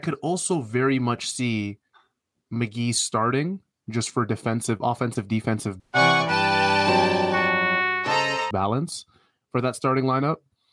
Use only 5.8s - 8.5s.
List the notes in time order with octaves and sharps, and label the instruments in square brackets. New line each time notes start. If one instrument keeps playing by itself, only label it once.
[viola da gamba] C3 E3 [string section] D5 G#5 C#6 [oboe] F#5
[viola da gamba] G2 D5 [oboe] B4 [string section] G5 A5
[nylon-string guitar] F2 F#3
[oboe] F#4
[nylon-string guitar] C#3 [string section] A4 D#5 A#5 [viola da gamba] C5